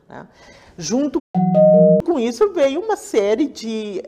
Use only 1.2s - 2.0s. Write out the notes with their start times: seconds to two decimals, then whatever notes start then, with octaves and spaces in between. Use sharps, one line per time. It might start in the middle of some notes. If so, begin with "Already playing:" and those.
1.35 E3 F#3 F#5
1.55 D#5
1.73 F3 G3 A#4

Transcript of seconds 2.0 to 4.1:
com isso veio uma série de,